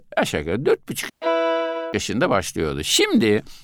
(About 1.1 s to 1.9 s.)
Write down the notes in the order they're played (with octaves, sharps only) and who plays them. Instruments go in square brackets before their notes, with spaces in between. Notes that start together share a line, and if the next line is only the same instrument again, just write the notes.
[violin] E4 B4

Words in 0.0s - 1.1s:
aşağı yukarı 4,5